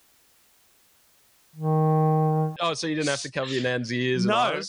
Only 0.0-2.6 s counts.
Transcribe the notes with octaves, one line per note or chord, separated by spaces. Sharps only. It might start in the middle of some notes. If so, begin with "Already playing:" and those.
D#3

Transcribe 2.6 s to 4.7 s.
Oh, so you didn't have to cover your nan's ears? no.